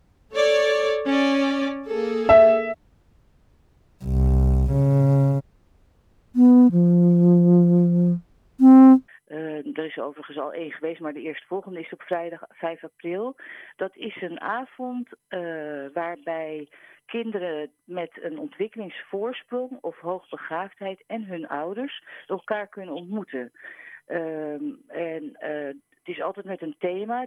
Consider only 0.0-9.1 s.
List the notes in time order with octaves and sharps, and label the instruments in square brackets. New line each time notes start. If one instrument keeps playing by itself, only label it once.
[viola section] A4 C#5 D5
C#4 D5
A#3 G#4 A4
[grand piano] E5
[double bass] C2
C#3
[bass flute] B3
F3
C4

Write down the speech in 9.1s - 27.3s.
Uh, er is overigens al één geweest, maar de eerstvolgende is op vrijdag 5 april. Dat is een avond waarbij kinderen met een ontwikkelingsvoorsprong of hoogbegaafdheid en hun ouders elkaar kunnen ontmoeten. Ehm, en het is altijd met een thema.